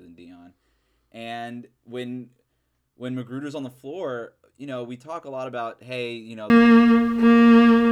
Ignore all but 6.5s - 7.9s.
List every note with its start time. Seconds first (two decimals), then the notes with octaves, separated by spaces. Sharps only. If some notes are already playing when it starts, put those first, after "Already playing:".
Already playing: A#3
7.20 A#3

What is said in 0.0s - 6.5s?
than Dion. And when when McGruder's on the floor, you know, we talk a lot about, hey, you know,